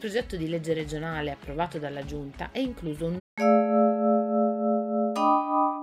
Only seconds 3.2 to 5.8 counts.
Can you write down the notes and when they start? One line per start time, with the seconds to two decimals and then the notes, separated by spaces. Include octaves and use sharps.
3.38 A3 G#4 D5 F5 E6
5.16 D4 D#5 G5 B5 D6 D#6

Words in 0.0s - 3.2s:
progetto di legge regionale approvato dalla Giunta è incluso un